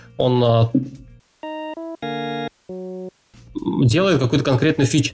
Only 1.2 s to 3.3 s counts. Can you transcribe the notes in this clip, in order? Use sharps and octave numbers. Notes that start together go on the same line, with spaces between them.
D#4 A#5
E4
D3 A#3 F5 G#5 A#6
F#3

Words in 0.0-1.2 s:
он